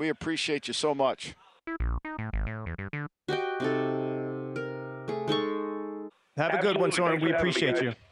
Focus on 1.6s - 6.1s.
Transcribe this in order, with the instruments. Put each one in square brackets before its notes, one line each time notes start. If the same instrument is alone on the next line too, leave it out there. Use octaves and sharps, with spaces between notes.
[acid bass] E4
A#1
D#4
A2
G#1
A2
E2
G2
D3
[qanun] F#4 G4 D#5 G5
C3 D#4 A4
A#4
A3 G#4
G#3 D#4 A4 C#6